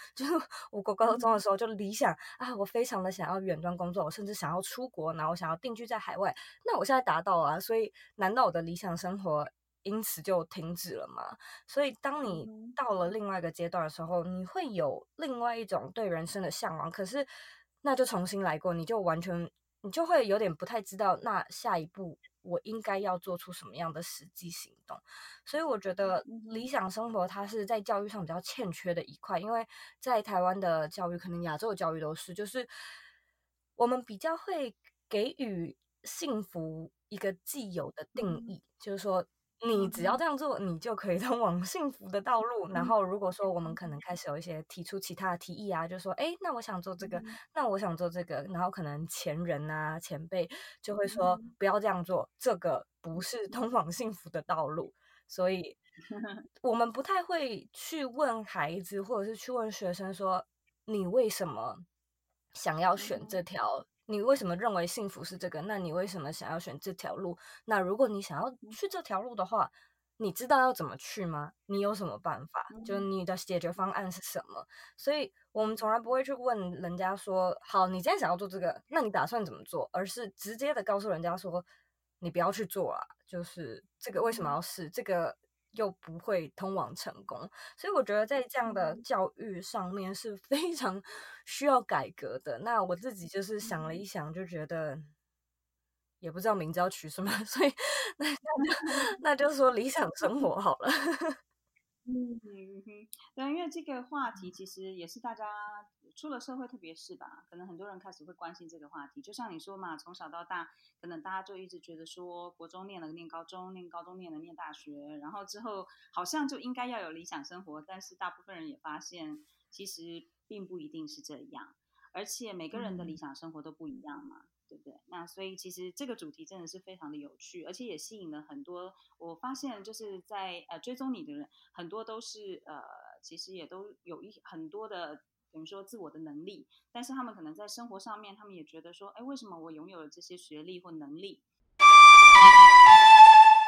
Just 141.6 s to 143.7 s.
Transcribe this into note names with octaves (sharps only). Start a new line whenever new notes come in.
D6
B5
A5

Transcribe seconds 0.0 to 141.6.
就是我国高中的时候就理想啊，我非常的想要远端工作，我甚至想要出国，然后我想要定居在海外。那我现在达到了啊，所以难道我的理想生活因此就停止了吗？所以当你到了另外一个阶段的时候，你会有另外一种对人生的向往，可是那就重新来过，你就完全。你就会有点不太知道，那下一步我应该要做出什么样的实际行动。所以我觉得理想生活它是在教育上比较欠缺的一块，因为在台湾的教育，可能亚洲的教育都是，就是我们比较会给予幸福一个既有的定义，就是说。你只要这样做，你就可以通往幸福的道路。然后，如果说我们可能开始有一些提出其他的提议啊，就说，哎，那我想做这个，那我想做这个，然后可能前人啊、前辈就会说，不要这样做，这个不是通往幸福的道路。所以，我们不太会去问孩子，或者是去问学生说，你为什么想要选这条？你为什么认为幸福是这个？那你为什么想要选这条路？那如果你想要去这条路的话，你知道要怎么去吗？你有什么办法？就你的解决方案是什么？所以我们从来不会去问人家说：“好，你今天想要做这个，那你打算怎么做？”而是直接的告诉人家说：“你不要去做啊！”就是这个为什么要试？这个又不会通往成功。所以我觉得在这样的教育上面是非常需要改革的。那我自己就是想了一想，就觉得。也不知道名字要取什么， 所以那那就那就说理想生活好了。嗯哼，对，因为这个话题其实也是大家出了社会，特别是吧，可能很多人开始会关心这个话题。就像你说嘛，从小到大，可能大家就一直觉得说，国中念了念高中，念高中念了念大学，然后之后好像就应该要有理想生活。但是大部分人也发现，其实并不一定是这样，而且每个人的理想生活都不一样嘛。嗯对不对？那所以其实这个主题真的是非常的有趣，而且也吸引了很多。我发现就是在呃追踪你的人，很多都是呃其实也都有一很多的等于说自我的能力，但是他们可能在生活上面，他们也觉得说，哎，为什么我拥有了这些学历或能力，